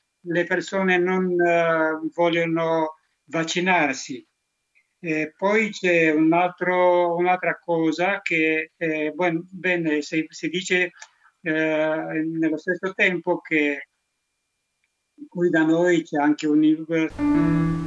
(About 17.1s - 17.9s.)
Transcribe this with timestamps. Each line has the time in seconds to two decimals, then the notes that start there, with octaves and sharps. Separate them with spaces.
17.19 D4
17.34 E3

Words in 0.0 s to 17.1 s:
le persone non uh, vogliono vaccinarsi. E poi c'è un altro, un'altra cosa che eh, bene, si, si dice eh, nello stesso tempo che qui da noi c'è, anche un,